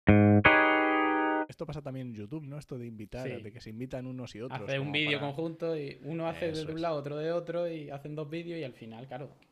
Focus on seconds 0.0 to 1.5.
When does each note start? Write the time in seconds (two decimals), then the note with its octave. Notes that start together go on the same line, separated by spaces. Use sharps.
0.09 G#2
0.45 D#4 G4 G#4 B4 C#5